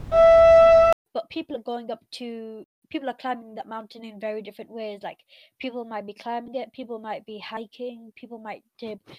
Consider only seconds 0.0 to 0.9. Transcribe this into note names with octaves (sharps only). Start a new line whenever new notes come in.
E5